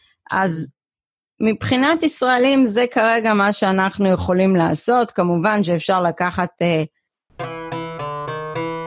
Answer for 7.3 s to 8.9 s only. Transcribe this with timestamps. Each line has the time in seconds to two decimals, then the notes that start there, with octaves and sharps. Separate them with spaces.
7.39 F3
7.43 E3
7.72 E3
7.99 D3
8.28 D#3
8.55 E3